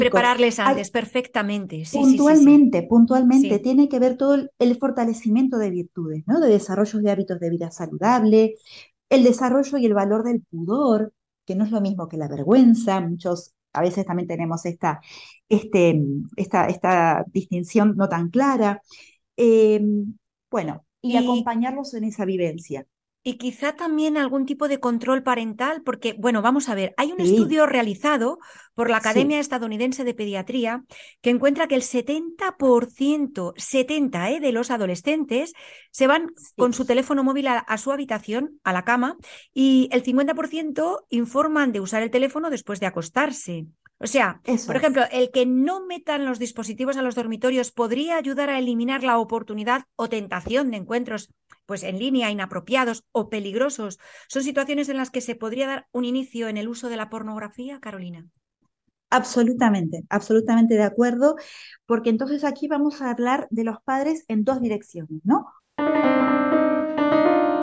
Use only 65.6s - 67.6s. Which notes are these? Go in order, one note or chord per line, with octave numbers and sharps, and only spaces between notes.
D4
D#4
D4
C4
C4
D4
D#4
D4
D#4
F4